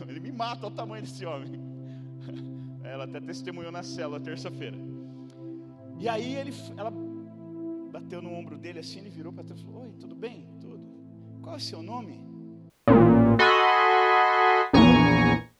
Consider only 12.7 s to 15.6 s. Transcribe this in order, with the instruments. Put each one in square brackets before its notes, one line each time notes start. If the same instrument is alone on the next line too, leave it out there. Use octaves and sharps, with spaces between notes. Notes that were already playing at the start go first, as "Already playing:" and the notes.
[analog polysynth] A1 A#2
F#4 A4 D#5 G#5 B5 C6
A#1 E2 G#5 A#5 C#6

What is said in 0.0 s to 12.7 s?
Ele me mata, olha o tamanho desse homem. Ela até testemunhou na célula terça-feira. E aí ele, ela bateu no ombro dele assim, ele virou para trás e falou: Oi, tudo bem? Tudo. Qual é o seu nome?